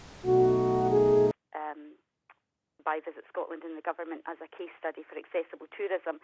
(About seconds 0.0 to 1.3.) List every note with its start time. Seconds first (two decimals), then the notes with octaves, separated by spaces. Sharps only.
0.23 B1 B2 A3 D#4 F#4
0.90 G#4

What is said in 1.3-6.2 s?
um, by Visit Scotland and the government as a case study for accessible tourism.